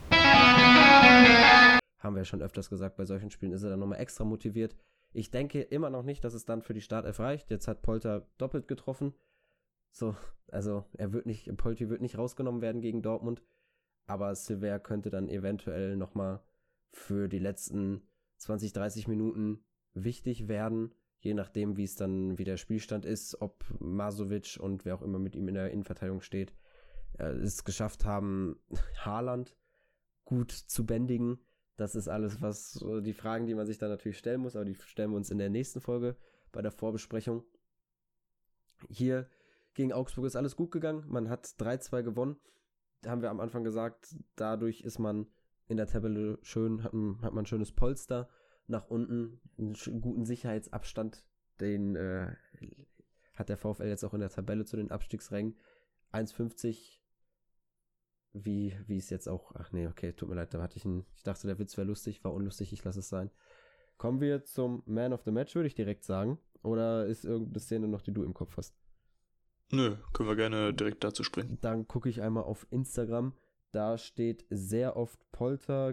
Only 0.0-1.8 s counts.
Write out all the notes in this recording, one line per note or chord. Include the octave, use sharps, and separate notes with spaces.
E4
C#4
B3
B3
D#4
C#4
B3
A#3
C#4
B3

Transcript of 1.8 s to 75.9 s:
Haben wir ja schon öfters gesagt, bei solchen Spielen ist er dann nochmal extra motiviert. Ich denke immer noch nicht, dass es dann für die Startelf reicht. Jetzt hat Polter doppelt getroffen. So, also er wird nicht, Polti wird nicht rausgenommen werden gegen Dortmund. Aber Silver könnte dann eventuell nochmal für die letzten 20, 30 Minuten wichtig werden, je nachdem, wie es dann, wie der Spielstand ist, ob Masovic und wer auch immer mit ihm in der Innenverteidigung steht, äh, es geschafft haben, Haaland gut zu bändigen. Das ist alles, was die Fragen, die man sich dann natürlich stellen muss, aber die stellen wir uns in der nächsten Folge bei der Vorbesprechung. Hier gegen Augsburg ist alles gut gegangen. Man hat 3-2 gewonnen. Da haben wir am Anfang gesagt, dadurch ist man in der Tabelle schön, hat, hat man ein schönes Polster nach unten, einen guten Sicherheitsabstand. Den äh, hat der VfL jetzt auch in der Tabelle zu den Abstiegsrängen. 1,50 wie, wie es jetzt auch, ach nee, okay, tut mir leid, da hatte ich einen, ich dachte, der Witz wäre lustig, war unlustig, ich lasse es sein. Kommen wir zum Man of the Match, würde ich direkt sagen. Oder ist irgendeine Szene noch, die du im Kopf hast? Nö, können wir gerne direkt dazu springen. Dann gucke ich einmal auf Instagram. Da steht sehr oft Polter.